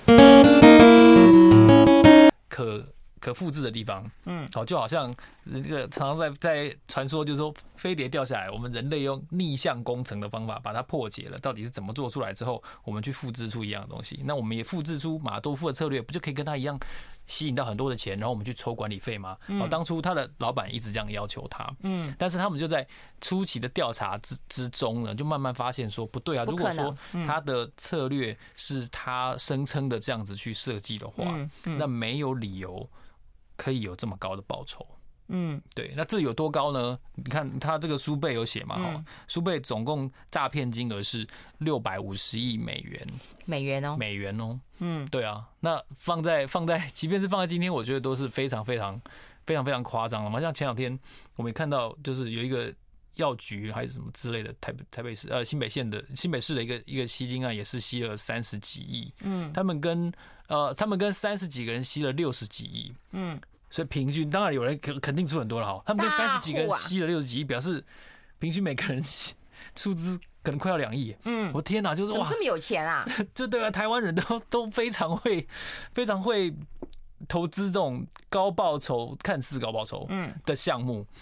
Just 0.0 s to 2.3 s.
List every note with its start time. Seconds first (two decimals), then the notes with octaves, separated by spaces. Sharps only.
0.08 A#3
0.18 C#4
0.27 C#3
0.44 A#3 D4
0.62 A#3 D#4
0.79 A#3 E4
0.97 A2
1.16 F#3
1.33 F#3
1.51 A2
1.69 C#4
1.87 C#4
2.04 C#4 D#4